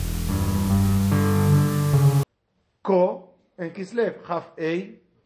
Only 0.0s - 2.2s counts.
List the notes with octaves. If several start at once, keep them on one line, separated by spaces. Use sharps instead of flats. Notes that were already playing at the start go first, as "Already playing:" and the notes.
Already playing: E1
G2
G2
D3
D3
C#3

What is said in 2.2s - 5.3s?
Ko en Kislev. Haf Ei